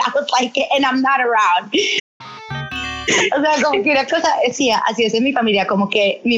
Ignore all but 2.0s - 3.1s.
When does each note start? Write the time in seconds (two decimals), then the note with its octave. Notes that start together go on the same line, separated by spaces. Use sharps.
2.21 C3 G#3
2.37 A4
2.50 D2 C#3 A#3 G4 D#5 G6
2.71 D1 B3 C4 F#4 E7 F#7 G7
2.84 D5 A#6 C7